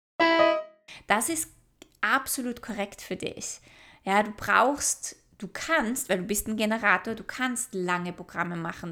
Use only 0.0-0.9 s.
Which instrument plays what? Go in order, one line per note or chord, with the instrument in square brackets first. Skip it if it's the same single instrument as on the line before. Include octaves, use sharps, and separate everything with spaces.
[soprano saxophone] E4 [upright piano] E5
[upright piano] D#5